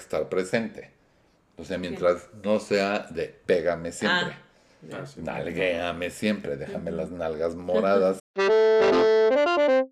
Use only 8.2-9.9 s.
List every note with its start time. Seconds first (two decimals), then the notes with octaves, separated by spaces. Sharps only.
8.38 G3
8.49 A3
8.81 G3
8.92 C3 F3 A3
9.30 C4
9.35 D4
9.46 F4
9.57 D4
9.68 C4